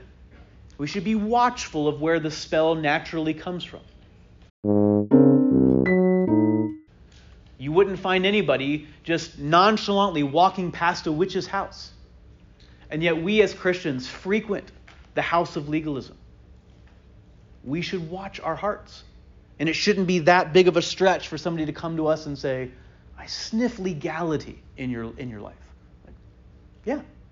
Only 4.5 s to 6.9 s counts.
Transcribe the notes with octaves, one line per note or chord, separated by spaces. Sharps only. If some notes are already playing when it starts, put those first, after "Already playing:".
G#2
C#3 C4 D4 A#4
C2
F#3 B6
A2 D#4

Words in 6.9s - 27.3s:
You wouldn't find anybody just nonchalantly walking past a witch's house. And yet, we as Christians frequent the house of legalism. We should watch our hearts. And it shouldn't be that big of a stretch for somebody to come to us and say, I sniff legality in your, in your life. Yeah,